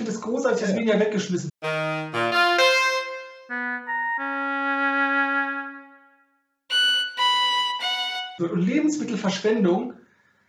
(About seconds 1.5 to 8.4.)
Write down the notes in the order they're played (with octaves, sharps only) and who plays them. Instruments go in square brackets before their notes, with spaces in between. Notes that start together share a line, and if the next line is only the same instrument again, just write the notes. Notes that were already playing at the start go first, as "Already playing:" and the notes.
[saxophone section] D#3
A#2
F4
C5
[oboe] B3
A#5
C#4
[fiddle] F#6
B5
F#5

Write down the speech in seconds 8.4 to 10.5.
wird. Und Lebensmittelverschwendung